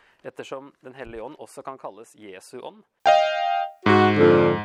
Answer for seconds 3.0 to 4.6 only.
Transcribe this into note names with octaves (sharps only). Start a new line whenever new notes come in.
D#5 F5 G5
G#2 F#4
F2 D3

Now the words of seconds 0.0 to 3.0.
ettersom Den hellige ånd også kan kalles Jesu ånd,